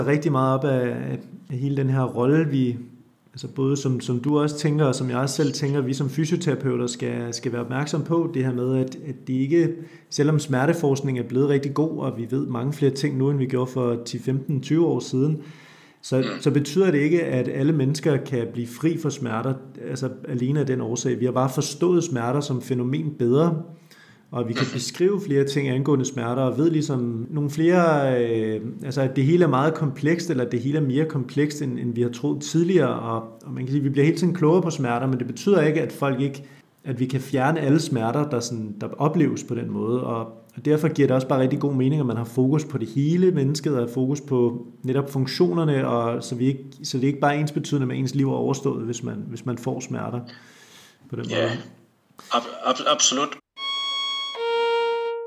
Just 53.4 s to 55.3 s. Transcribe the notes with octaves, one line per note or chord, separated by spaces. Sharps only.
C#6
A#4